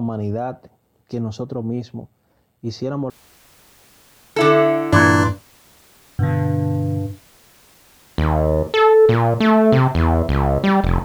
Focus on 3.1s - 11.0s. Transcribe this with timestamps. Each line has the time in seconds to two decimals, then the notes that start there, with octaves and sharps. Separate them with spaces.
4.36 D3 E4 A4
4.93 G2 A#2 E3 D4
6.19 G2 B2 D3
8.18 D#2
8.74 A4
9.09 A#2
9.40 A3
9.72 C3
9.95 E2
10.29 C#2
10.64 G3
10.84 F1